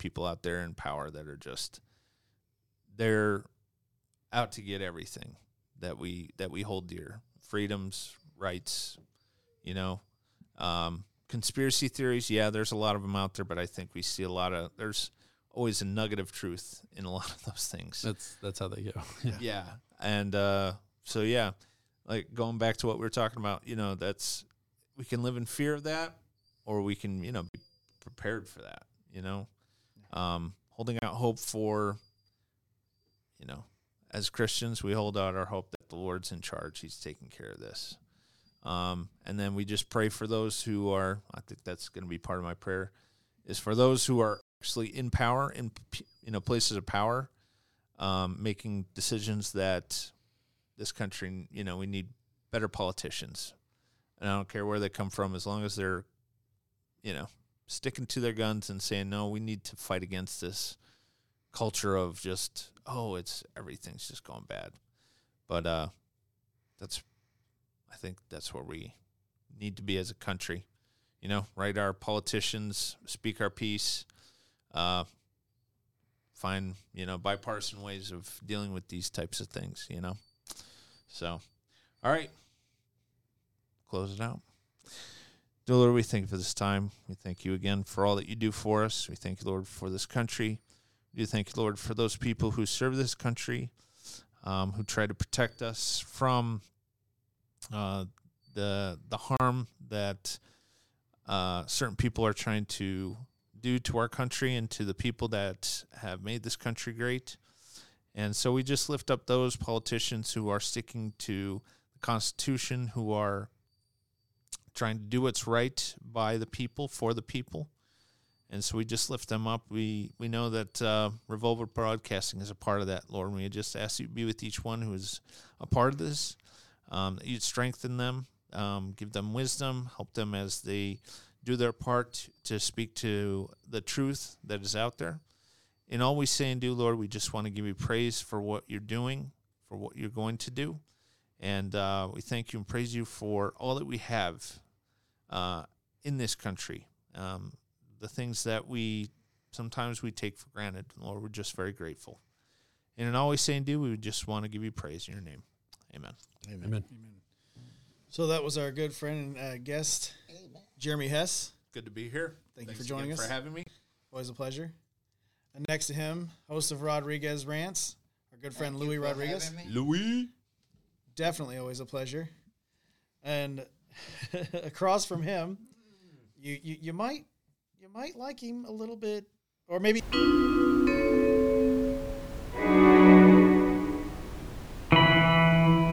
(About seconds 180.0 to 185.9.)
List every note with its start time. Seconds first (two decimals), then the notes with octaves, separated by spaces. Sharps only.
180.12 C4 D4 D#4 F4 B4
180.87 C4 A4 C#5
182.55 F#3 D4 D#4 F#4 G#4 B4
184.92 E3 B5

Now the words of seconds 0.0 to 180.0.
people out there in power that are just they're out to get everything that we that we hold dear, freedoms, rights, you know. Um, conspiracy theories, yeah, there's a lot of them out there, but I think we see a lot of there's always a nugget of truth in a lot of those things. That's that's how they go. Yeah. Yeah. And uh, so, yeah, like going back to what we were talking about, you know, that's we can live in fear of that or we can, you know, be prepared for that, you know, um, holding out hope for, you know, as Christians, we hold out our hope that the Lord's in charge. He's taking care of this. Um, and then we just pray for those who are, I think that's going to be part of my prayer, is for those who are actually in power, in, you know, places of power, um, making decisions that this country, you know, we need better politicians. And I don't care where they come from, as long as they're, you know, sticking to their guns and saying, no, we need to fight against this culture of just, oh, it's everything's just going bad. But uh, that's, I think that's where we need to be as a country. You know, write our politicians, speak our piece, uh, find you know bipartisan ways of dealing with these types of things you know so all right close it out Dear Lord, we thank you for this time. We thank you again for all that you do for us. We thank you, Lord, for this country. We thank you, Lord, for those people who serve this country, um, who try to protect us from uh, the the harm that uh, certain people are trying to do to our country and to the people that have made this country great. And so we just lift up those politicians who are sticking to the Constitution, who are trying to do what's right by the people, for the people. And so we just lift them up. We we know that uh, Revolver Broadcasting is a part of that, Lord. And we just ask you to be with each one who is a part of this. Um, you'd strengthen them, um, give them wisdom, help them as they do their part to speak to the truth that is out there. In all we say and do, Lord, we just want to give you praise for what you're doing, for what you're going to do. And uh, we thank you and praise you for all that we have uh, in this country. Um, the things that we sometimes we take for granted. Lord, we're just very grateful. And in all we say and do, we just want to give you praise in your name. Amen. Amen. Amen. So that was our good friend and uh, guest, Jeremy Hess. Good to be here. Thank you for joining again us. For having me. Always a pleasure. And next to him, host of Rodriguez Rants, our good friend Louis Rodriguez. Louis. Definitely always a pleasure. And across from him, you, you you might you might like him a little bit, or maybe